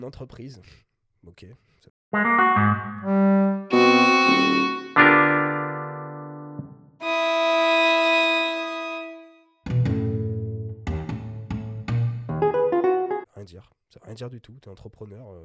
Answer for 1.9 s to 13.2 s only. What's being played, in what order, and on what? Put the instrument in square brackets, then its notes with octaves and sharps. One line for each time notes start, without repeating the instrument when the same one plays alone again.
[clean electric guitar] G#3
A#3
F#4
G#2
[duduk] G3
[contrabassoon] B2 [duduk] C4 [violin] F#4
[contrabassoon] D#1
[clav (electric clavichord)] D3 B3 D4 F4 G4 A#4
[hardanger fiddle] E4 D#6
[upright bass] B2 E3
F#2 A2
D#2
A2
A2
A#2
[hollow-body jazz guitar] D#2
G#4
B4
F4
F#4
G#4